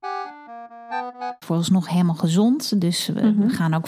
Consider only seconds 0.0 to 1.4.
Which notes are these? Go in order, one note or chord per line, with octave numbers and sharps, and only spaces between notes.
G4 F#5 G#5
D4
A#3
A#3
B3 G5 A5
B3
F#5 G#5